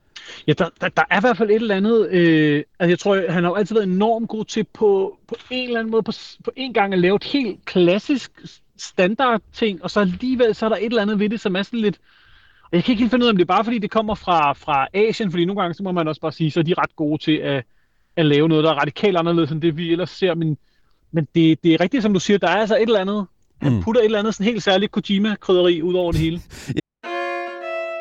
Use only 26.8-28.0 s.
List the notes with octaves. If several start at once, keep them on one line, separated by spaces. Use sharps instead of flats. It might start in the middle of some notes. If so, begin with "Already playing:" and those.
F4 C#5
E5